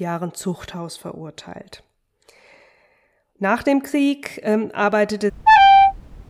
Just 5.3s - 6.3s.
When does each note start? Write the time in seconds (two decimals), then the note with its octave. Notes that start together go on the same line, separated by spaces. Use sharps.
5.46 A5
5.55 G5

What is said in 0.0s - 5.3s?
Jahren Zuchthaus verurteilt. Nach dem Krieg ähm, arbeitete